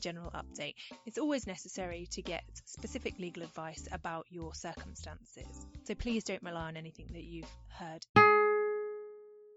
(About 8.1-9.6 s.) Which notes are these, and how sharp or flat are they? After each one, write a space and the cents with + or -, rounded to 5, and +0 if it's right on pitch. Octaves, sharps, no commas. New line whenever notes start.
G#4 +20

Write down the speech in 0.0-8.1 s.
general update. It's always necessary to get specific legal advice about your circumstances. So please don't rely on anything that you've heard